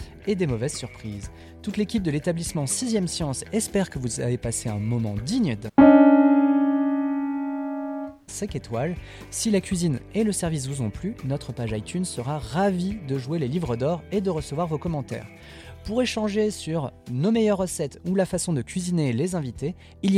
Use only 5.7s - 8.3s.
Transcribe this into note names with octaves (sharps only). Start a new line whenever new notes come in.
C#4 D4 D#5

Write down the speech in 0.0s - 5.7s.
et des mauvaises surprises. Toute l'équipe de l'établissement 6ème Science espère que vous avez passé un moment digne d'un